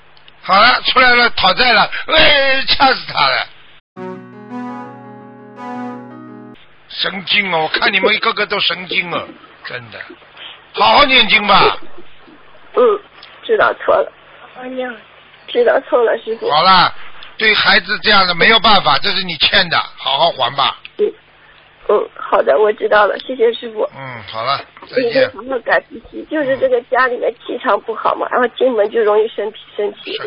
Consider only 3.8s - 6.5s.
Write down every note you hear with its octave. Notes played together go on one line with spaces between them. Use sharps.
B2 F#3
B2
G#3
B2 B3
C#4
B2
G#3
B2
G#3
B3 C#4
B2
B2
D#4
G#3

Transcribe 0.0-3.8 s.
好了，出来了讨债了，哎，掐死他了，